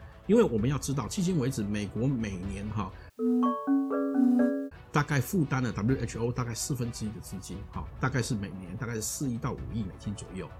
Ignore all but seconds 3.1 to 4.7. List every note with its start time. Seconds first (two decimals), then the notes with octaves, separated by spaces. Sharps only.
3.19 B3 A4
3.43 D5 A5 C#6
3.67 C#4
3.90 G#4 B4 D5
4.14 B3 C#4
4.39 G#4 B4 D5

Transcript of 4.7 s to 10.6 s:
大概负担了 WHO 大概四分之一的资金，哈，大概是每年大概是四亿到五亿美金左右。